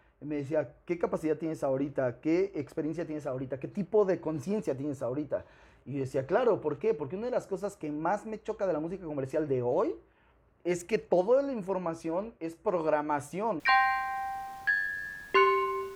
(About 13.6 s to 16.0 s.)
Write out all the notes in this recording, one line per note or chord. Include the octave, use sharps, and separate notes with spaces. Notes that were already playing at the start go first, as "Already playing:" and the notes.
G5 C6 G6 A#6 D7
G#6 A6
G4 C6 F#6 C#7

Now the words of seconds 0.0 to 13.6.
Y me decía, ¿qué capacidad tienes ahorita? ¿Qué experiencia tienes ahorita? ¿Qué tipo de conciencia tienes ahorita? Y yo decía, claro, ¿por qué? Porque una de las cosas que más me choca de la música comercial de hoy es que toda la información es programación.